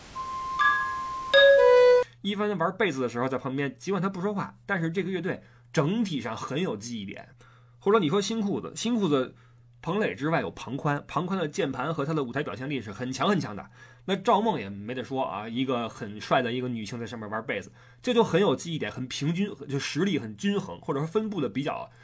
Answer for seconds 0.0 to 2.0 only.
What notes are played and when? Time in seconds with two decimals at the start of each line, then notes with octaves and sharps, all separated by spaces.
0.15 C6
0.59 D6 G#6
1.34 C#5 G#6
1.57 B4